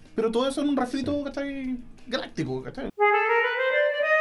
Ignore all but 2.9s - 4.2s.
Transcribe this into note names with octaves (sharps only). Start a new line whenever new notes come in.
G#4
A4
A#4
B4
C5
D5
D5
D#5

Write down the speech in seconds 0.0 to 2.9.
Pero todo eso en un refrito, ¿cachai? Galáctico, ¿cachai?